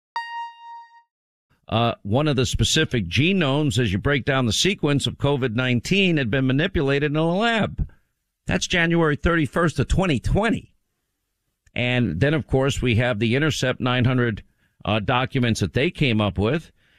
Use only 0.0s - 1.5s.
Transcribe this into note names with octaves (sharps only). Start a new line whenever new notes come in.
A#5